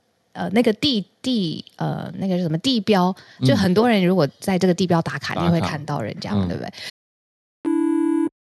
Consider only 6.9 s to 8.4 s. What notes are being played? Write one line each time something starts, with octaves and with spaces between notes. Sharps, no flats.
D4 E4